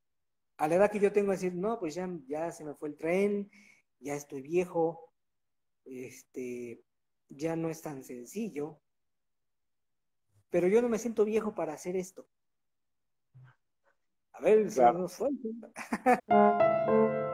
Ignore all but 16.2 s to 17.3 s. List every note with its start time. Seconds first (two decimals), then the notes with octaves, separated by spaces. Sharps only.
16.31 G#3 F5
16.60 E5
16.88 A3 C5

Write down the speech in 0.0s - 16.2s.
a la edad que yo tengo, decir, no, pues ya, ya se me fue el tren, ya estoy viejo, este, ya no es tan sencillo. Pero yo no me siento viejo para hacer esto. A ver, Claro. si no.